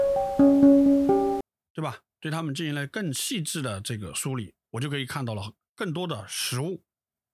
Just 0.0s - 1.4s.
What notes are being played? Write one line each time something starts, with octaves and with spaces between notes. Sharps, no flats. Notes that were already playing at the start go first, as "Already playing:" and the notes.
Already playing: C#5
G5
C#4
C#4
C#4
G4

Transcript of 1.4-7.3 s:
对吧？对他们进行了更细致的这个梳理，我就可以看到了更多的实物